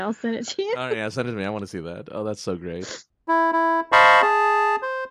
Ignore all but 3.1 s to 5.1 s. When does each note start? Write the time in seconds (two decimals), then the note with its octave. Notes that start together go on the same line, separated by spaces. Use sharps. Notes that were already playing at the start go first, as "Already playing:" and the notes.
3.28 E4
3.53 E4
3.92 C5 D#5 F5 A5 B5 C#6
4.22 G#4 A5
4.82 C5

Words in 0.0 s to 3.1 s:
I'll send it to you. Oh yeah send it to me. I want to see that. Oh that's so great.